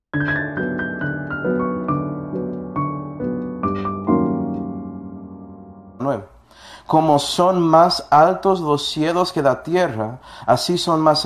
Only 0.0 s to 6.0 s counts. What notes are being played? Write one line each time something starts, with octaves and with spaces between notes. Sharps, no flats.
D3 G#6
G6
G#6
A6
F#3 B3 G6
G6
D3 F#6
F6
F#3 B3
C#6
D3 D6
F#3 B3
D3 C#6
F#3 B3
G2 D6
D6
D#3 F#3 A#3 C#4 C6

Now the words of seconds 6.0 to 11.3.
9 como son más altos los cielos que la tierra, así son más